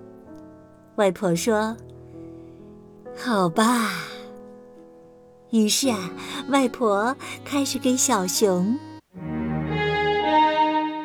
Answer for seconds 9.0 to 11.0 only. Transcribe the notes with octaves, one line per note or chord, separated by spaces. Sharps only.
D#2 D#3 F#3
G#4
D#4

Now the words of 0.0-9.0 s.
外婆说：“好吧。”于是啊，外婆开始给小熊